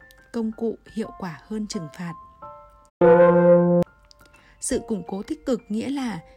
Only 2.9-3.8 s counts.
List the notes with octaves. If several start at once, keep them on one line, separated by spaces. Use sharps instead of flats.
F3 B4
C5
C5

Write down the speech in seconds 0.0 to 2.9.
công cụ hiệu quả hơn trừng phạt.